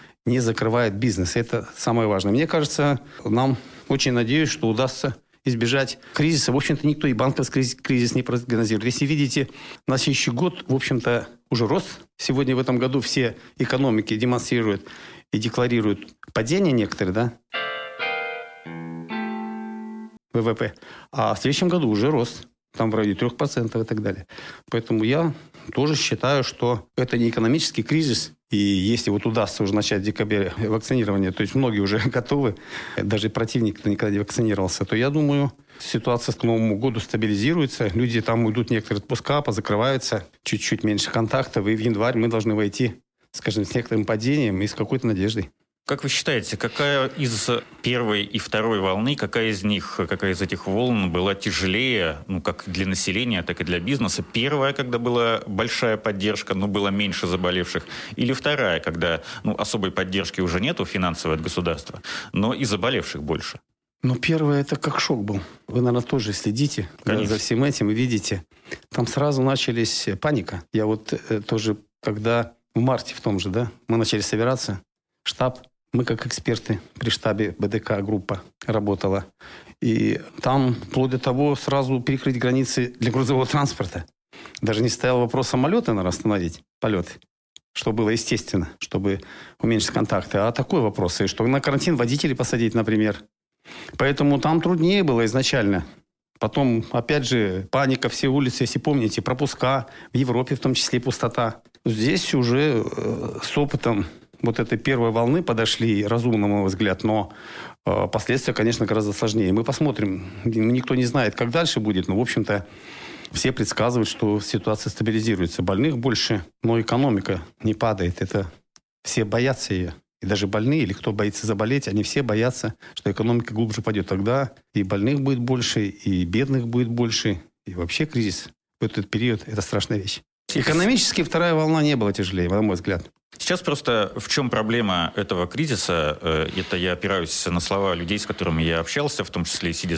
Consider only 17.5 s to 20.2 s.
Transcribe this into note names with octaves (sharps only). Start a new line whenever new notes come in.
A4 C5 D5 E5 F5
A#4 B4 D#5 F5 G5
E2
A3 F4 G4